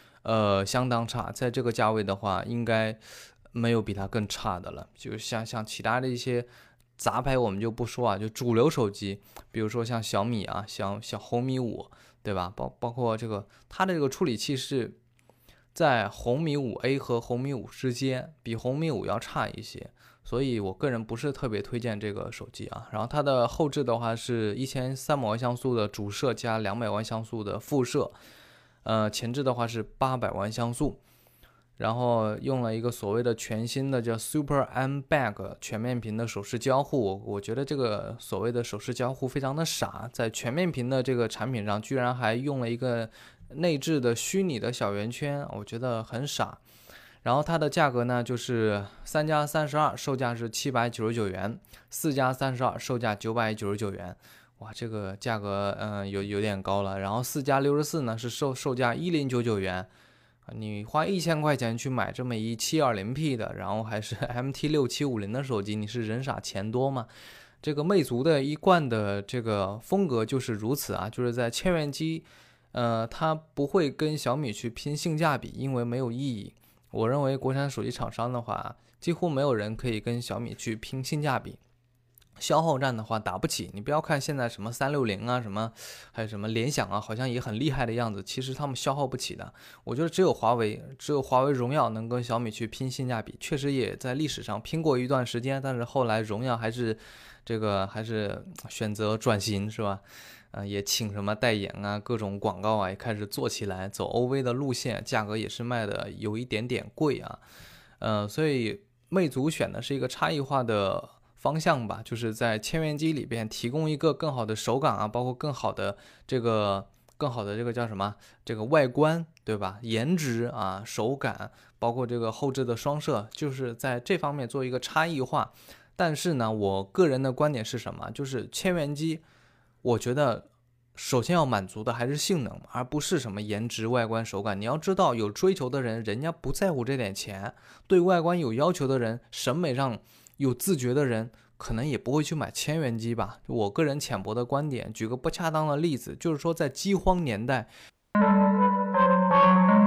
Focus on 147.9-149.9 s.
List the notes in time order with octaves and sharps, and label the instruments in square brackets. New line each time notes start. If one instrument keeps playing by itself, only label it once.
[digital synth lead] G#3
[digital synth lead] G3 [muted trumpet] A4
[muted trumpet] B4
[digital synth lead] F#3 [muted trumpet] C5
[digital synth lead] F3 [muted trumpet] C#5
[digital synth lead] F#3
F#3
G#3